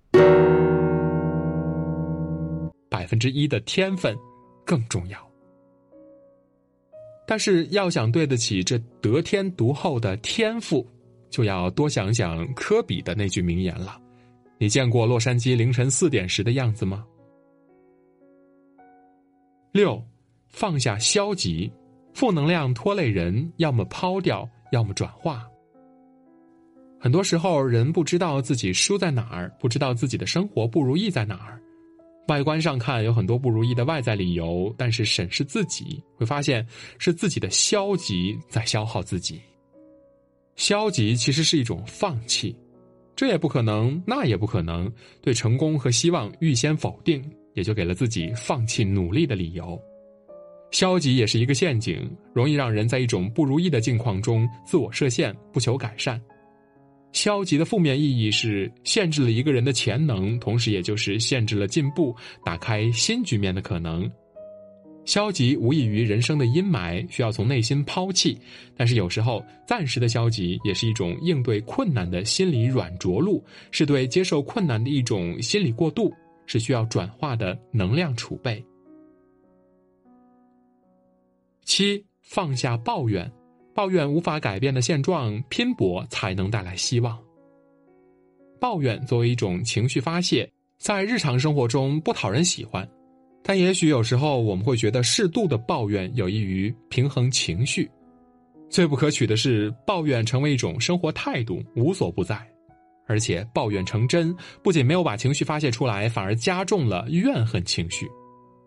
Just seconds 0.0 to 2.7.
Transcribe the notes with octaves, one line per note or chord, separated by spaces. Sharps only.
E2 D#3 F#4